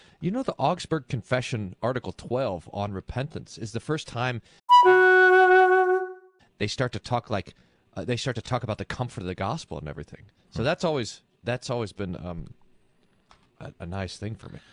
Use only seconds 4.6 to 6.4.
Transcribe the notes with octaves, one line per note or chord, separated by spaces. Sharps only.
B5
F#4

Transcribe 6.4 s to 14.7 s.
they start to talk like uh, they start to talk about the comfort of the gospel and everything. So that's always that's always been um, a, a nice thing for me.